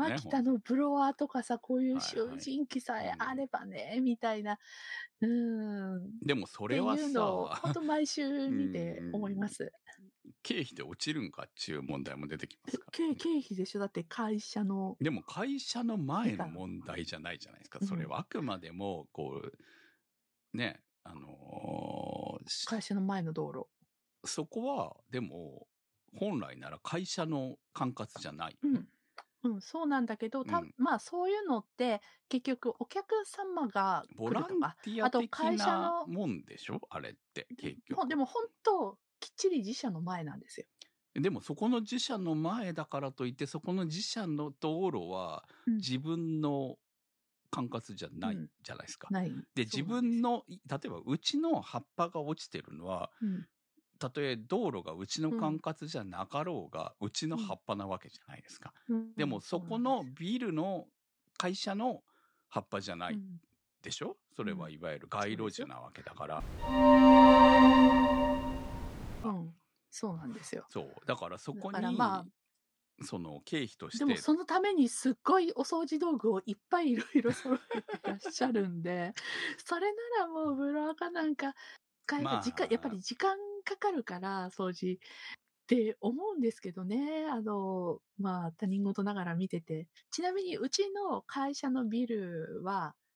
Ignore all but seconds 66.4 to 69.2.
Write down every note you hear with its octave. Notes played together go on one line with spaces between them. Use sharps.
C4 D5 A#5